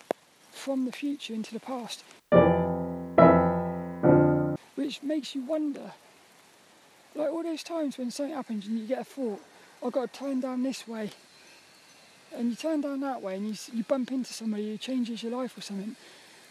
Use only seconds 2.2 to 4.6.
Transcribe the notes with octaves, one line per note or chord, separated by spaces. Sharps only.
F2 C3 E3 D5
F2 C3 E3 E5
F2 D3 F3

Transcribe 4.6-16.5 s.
which makes you wonder. Like all those times when something happens and you get a thought I've got to turn down this way and you turn down that way and you, you bump into somebody who changes your life or something,